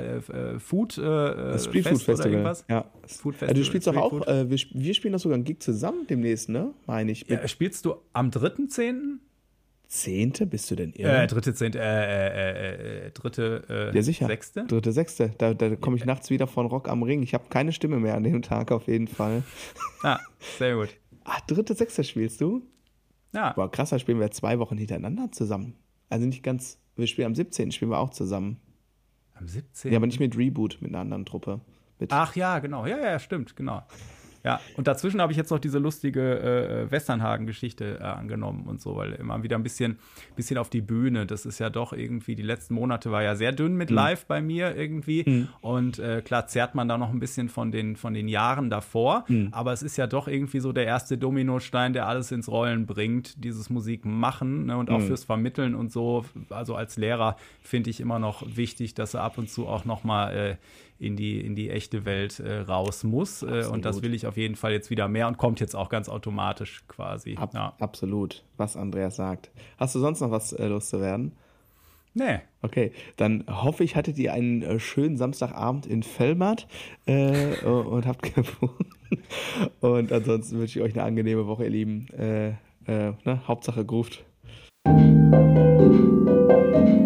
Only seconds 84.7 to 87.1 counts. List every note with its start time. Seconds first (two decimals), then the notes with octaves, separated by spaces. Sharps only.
84.86 D#2 D#3 A3 C4 G5
85.33 C5
85.56 B4
85.79 G2 F#3 A3 C4 G4
86.27 B4
86.49 C5
86.73 G2 E3 A3 C4 D#5